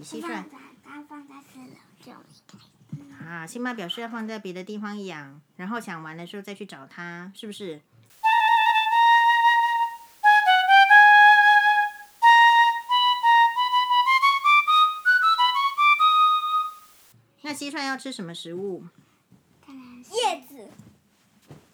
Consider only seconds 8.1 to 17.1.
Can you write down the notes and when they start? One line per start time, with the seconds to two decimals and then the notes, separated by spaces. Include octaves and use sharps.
8.24 A5
8.32 A#5
8.40 A5
8.48 A#5
8.57 A5
8.66 A#5
8.74 A5
8.90 A#5
10.24 G#5
10.46 F#5
10.68 G5
10.89 G#5
12.22 A#5
12.89 B5
13.23 A#5
13.56 B5
13.72 B5
13.89 B5
14.06 C6
14.22 C#6
14.44 D6
14.67 D#6
15.06 F#6
15.22 E6
15.38 B5
15.55 C#6
15.77 D6
15.99 D#6